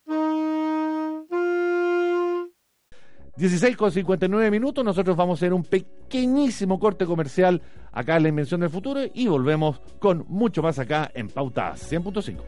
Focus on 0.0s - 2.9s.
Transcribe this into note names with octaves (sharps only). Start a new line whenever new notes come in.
D#4
F4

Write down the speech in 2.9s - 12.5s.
16 con 59 minutos, nosotros vamos a hacer un pequeñísimo corte comercial acá en la Invención del Futuro y volvemos con mucho más acá en Pauta 100.5.